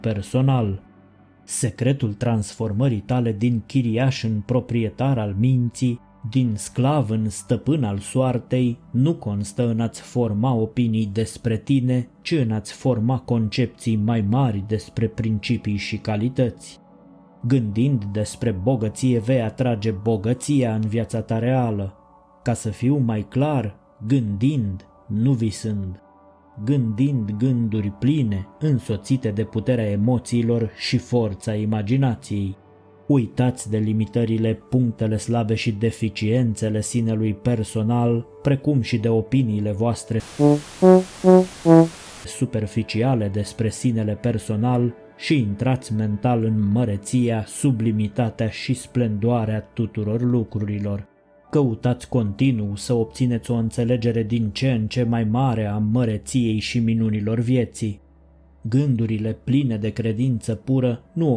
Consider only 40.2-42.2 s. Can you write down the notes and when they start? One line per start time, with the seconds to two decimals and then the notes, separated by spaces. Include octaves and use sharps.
40.40 D3
40.82 F#3
41.25 F#3
41.67 E3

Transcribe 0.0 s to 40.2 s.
personal. Secretul transformării tale din chiriaș în proprietar al minții din sclav în stăpân al soartei nu constă în a-ți forma opinii despre tine, ci în a-ți forma concepții mai mari despre principii și calități. Gândind despre bogăție vei atrage bogăția în viața ta reală. Ca să fiu mai clar, gândind, nu visând. Gândind gânduri pline, însoțite de puterea emoțiilor și forța imaginației. Uitați de limitările, punctele slabe și deficiențele sinelui personal, precum și de opiniile voastre